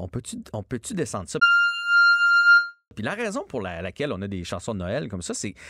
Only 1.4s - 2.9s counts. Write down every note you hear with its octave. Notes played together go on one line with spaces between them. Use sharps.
F6